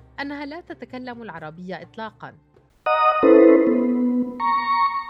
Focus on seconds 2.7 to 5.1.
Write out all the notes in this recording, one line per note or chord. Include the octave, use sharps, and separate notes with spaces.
D#5 F#5 A#5 D#6
C#4 E4 A4 B4 C5
B3
A#5 C#6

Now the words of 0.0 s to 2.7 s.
أنها لا تتكلم العربية إطلاقا